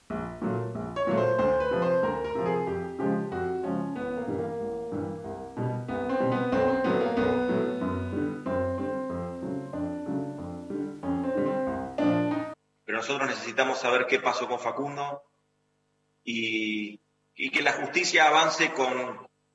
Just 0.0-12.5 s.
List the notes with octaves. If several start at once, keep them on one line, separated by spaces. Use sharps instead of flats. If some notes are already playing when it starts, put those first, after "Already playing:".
A#1
A#2 F#3 A3
A#1
C#5
A#2 F#3 A3
C5
D2 C5
B4
C3 F3
C5
D2 A#4
A#4
C3 F3
G#4
F2 G4
C#3 F3 G#3 G4
F2 F#4
C#3 F3 G#3 C#4
A1 B3
A#3
G2 E3 G3
A#3
A1
G2 E3 G3
C2
B2 G3
C2 B3
C4
B2 G3
B3
B1 C4
C4
A2 F#3 A3 B3
A#3
B1 B3
A2 F#3 A3
F#2
D3 G3
F#2 C4
D3 G3 C4
F2
C#3 F#3 A3
F2 D4
C#3 F#3 A3
F2
D3 G3
F2 C#4
C4
D3 G3
C4
C2
A#2 F3 D4
D#4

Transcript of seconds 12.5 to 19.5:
pero nosotros necesitamos saber qué pasó con Facundo y, que la justicia avance con,